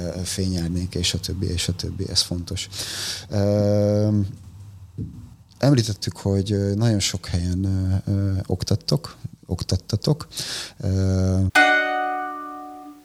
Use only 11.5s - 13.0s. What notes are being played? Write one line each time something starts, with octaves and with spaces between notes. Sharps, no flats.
D4 F#4 D#5 F#5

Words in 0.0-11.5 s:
fényárnék, és a többi, és a többi, ez fontos. Említettük, hogy nagyon sok helyen oktattok, oktattatok.